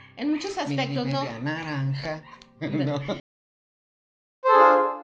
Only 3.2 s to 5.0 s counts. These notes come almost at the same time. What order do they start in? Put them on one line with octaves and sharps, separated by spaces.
C5 A4 G#4 D4 F4